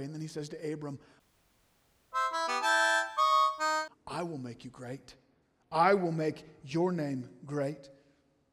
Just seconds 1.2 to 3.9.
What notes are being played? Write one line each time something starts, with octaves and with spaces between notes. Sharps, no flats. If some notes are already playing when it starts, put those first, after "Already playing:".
C5 E5
E4 B5
B3 G4
E4 G5 A5
D#5 C#6
D#4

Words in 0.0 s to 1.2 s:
And then he says to Abram,